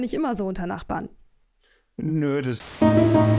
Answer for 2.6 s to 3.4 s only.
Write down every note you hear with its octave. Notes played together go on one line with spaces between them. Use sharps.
A2 D#4
E4
A2 D#4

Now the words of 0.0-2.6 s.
nicht immer so unter Nachbarn. Nö, das